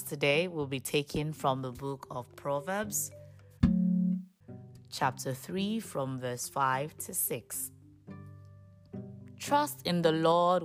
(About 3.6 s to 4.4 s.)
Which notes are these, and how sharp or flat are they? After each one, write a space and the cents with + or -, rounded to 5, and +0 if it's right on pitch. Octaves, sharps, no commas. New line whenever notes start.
F#3 -40 A3 -30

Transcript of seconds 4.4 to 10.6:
chapter 3, from verse 5 to 6. Trust in the Lord